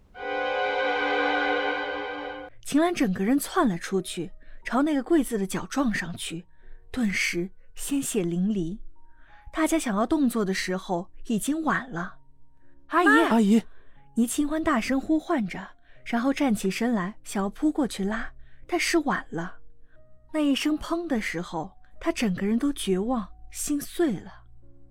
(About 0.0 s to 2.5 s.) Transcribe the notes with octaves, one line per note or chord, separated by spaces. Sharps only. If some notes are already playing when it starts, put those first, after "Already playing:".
D4 G#4 B4 C5 F#5 G5